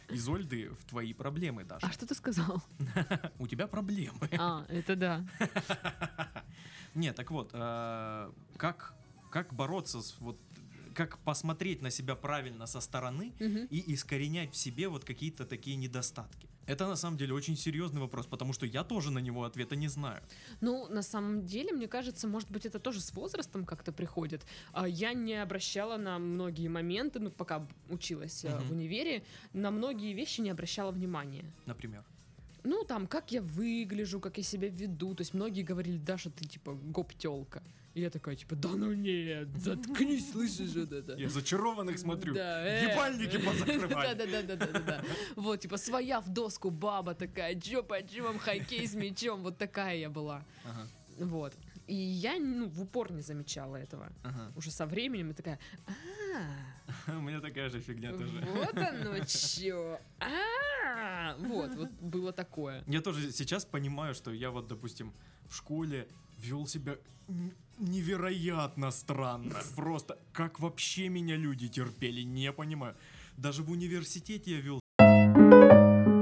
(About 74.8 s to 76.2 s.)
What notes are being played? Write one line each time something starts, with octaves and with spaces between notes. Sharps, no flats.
G#2 E5
G#3 D4
B4
C#5
G#2 D5
G#3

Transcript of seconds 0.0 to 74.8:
Изольды в твои проблемы, Даша. А что ты сказал? У тебя проблемы. А, это да. Не, так вот, э, как, как бороться с вот как посмотреть на себя правильно со стороны Мгм. и искоренять в себе вот какие-то такие недостатки. Это на самом деле очень серьезный вопрос, потому что я тоже на него ответа не знаю. Ну, на самом деле, мне кажется, может быть, это тоже с возрастом как-то приходит. А, Я не обращала на многие моменты, ну, пока училась Мгм. в универе, на многие вещи не обращала внимания. Например. Ну, там, как я выгляжу, как я себя веду. То есть многие говорили, Даша, ты типа гоп-телка. И я такая, типа, да ну нет, заткнись, слышишь вот это. Я зачарованных смотрю. Да, э. Ебальники позакрывали. Да-да-да-да-да-да. Вот, типа, своя в доску баба такая, чё почем, хоккей с мячом. Вот такая я была. Вот. И я, ну, в упор не замечала этого. ага. Уже со временем я такая, а, У меня такая же фигня тоже. вот оно чё. А, вот, вот было такое. Я тоже сейчас понимаю, что я вот, допустим, в школе вел себя невероятно странно. Просто как вообще меня люди терпели, не понимаю. Даже в университете я вел